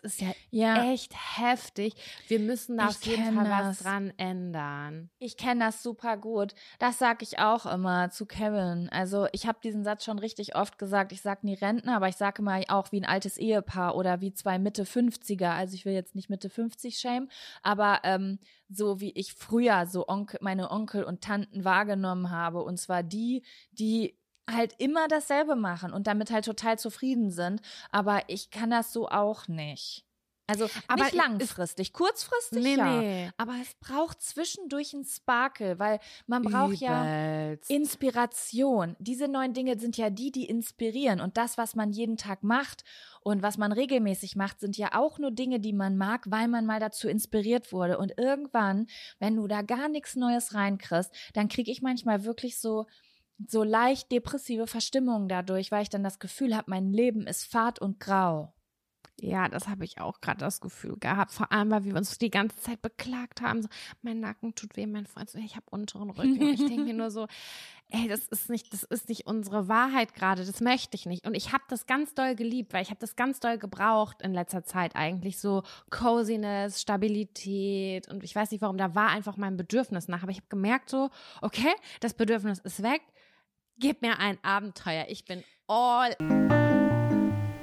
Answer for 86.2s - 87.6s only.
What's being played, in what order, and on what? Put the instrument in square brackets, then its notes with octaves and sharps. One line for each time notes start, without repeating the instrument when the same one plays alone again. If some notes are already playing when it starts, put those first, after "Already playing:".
Already playing: [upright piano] D#3
[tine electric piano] G#3 C4 D#4
[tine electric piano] A#2 [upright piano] D4
[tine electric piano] G#3 C4 D#4
A#2
G#3 C4 D#4
G#2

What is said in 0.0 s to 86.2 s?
ist ja, ja. echt heftig. Wir müssen da auf jeden Fall das. was dran ändern. Ich kenne das super gut. Das sag ich auch immer zu Kevin. Also ich habe diesen Satz schon richtig oft gesagt. Ich sag nie Rentner, aber ich sag sage mal auch wie ein altes Ehepaar oder wie zwei Mitte 50er. Also ich will jetzt nicht Mitte 50 shame, aber ähm, so wie ich früher so Onkel, meine Onkel und Tanten wahrgenommen habe. Und zwar die, die halt immer dasselbe machen und damit halt total zufrieden sind. Aber ich kann das so auch nicht. Also aber nicht langfristig, kurzfristig nee, ja, nee. aber es braucht zwischendurch ein Sparkle, weil man braucht Übelst. ja Inspiration. Diese neuen Dinge sind ja die, die inspirieren und das, was man jeden Tag macht und was man regelmäßig macht, sind ja auch nur Dinge, die man mag, weil man mal dazu inspiriert wurde und irgendwann, wenn du da gar nichts Neues reinkriegst, dann krieg ich manchmal wirklich so so leicht depressive Verstimmungen dadurch, weil ich dann das Gefühl habe, mein Leben ist fad und grau. Ja, das habe ich auch gerade das Gefühl gehabt. Vor allem, weil wir uns die ganze Zeit beklagt haben. So, mein Nacken tut weh, mein Freund so, ich habe unteren Rücken. Und ich denke mir nur so, ey, das ist nicht, das ist nicht unsere Wahrheit gerade. Das möchte ich nicht. Und ich habe das ganz doll geliebt, weil ich habe das ganz doll gebraucht in letzter Zeit eigentlich so Coziness, Stabilität und ich weiß nicht warum. Da war einfach mein Bedürfnis nach. Aber ich habe gemerkt so, okay, das Bedürfnis ist weg Gib mir ein Abenteuer. Ich bin all